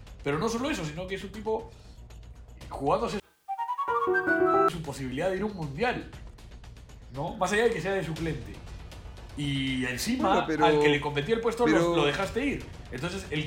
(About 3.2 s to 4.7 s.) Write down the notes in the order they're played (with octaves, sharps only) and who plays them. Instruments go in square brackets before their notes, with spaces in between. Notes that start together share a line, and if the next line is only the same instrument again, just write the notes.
[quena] G5
A#5
B5
C#6
[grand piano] A#4 [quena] B5
[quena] D6
C#6
[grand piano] F#4
[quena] G6
[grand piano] E4 [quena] F#6
[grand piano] F#4
[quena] E6
[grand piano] G4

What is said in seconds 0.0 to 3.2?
pero no solo eso, sino que es un tipo jugándose